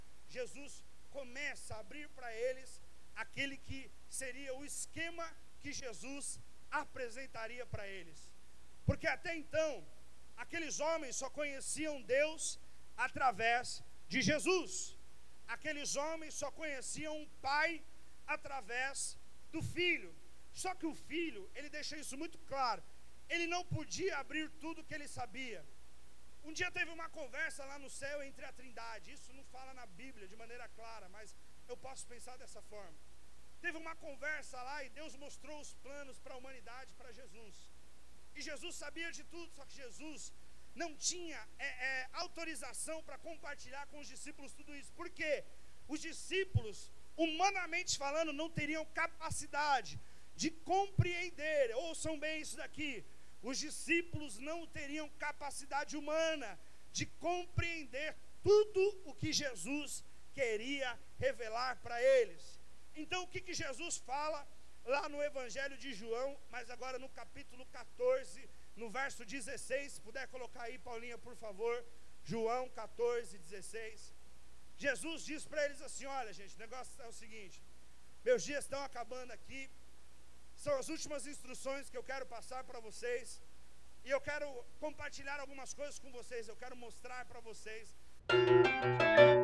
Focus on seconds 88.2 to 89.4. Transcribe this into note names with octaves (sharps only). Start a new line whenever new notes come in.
B2 F4 F5
B2
C4 G4 G5
B2
A3 E4 E5
B2 D4 D5